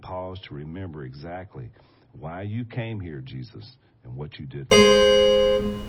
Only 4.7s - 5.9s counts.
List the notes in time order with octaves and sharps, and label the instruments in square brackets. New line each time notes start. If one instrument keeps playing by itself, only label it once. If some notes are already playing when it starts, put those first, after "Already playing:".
[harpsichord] G#3 C5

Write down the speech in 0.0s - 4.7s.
pause to remember exactly why you came here, Jesus, and what you did